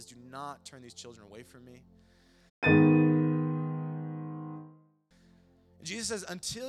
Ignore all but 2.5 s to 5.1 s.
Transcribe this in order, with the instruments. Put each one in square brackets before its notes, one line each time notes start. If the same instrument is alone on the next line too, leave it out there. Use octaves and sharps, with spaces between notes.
[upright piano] G#2 D#3 B3 A6 D#7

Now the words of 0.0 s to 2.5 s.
Do not turn these children away from me.